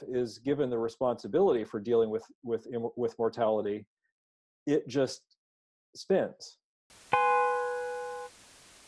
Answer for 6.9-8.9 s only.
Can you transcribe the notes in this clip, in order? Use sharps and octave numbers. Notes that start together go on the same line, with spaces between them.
B4 G#5 C6